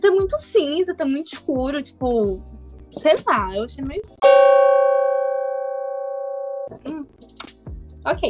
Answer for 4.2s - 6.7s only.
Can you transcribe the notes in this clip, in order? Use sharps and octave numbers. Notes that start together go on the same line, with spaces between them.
C5 C#5 G5 C#6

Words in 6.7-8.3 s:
Hum. Ok.